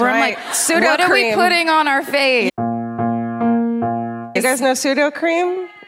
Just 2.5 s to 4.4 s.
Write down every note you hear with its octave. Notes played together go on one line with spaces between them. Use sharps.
A#2
A#2
A#3
A#2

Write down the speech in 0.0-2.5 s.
That's I'm like, Pseudo what are we putting on our face?